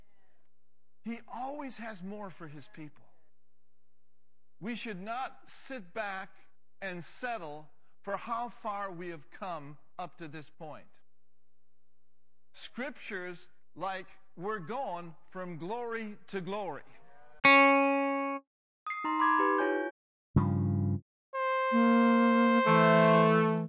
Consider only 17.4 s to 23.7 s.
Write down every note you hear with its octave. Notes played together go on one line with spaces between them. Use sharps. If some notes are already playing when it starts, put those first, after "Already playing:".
C#4
D#6 C7
D#4 A#5 C6
B5 C6 D6 G#6
D#4 G4 B4
E4 F4 C#5 G#5 G6
G2 C#3 F3
C5
A#3
E3 A3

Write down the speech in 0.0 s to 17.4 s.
He always has more for his people. We should not sit back and settle for how far we have come up to this point. Scriptures like we're going from glory to glory.